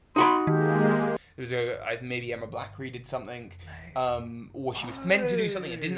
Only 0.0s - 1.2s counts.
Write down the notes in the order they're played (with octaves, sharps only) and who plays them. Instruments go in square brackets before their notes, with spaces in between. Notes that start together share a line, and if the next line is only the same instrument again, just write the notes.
[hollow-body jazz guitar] D#4 F#4 B5 [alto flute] C6
[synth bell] D#3 [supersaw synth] G#3 A#3 [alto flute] G4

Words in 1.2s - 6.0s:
there was a I- maybe Emma Blackery did something, um, or she was meant to do something and didn't.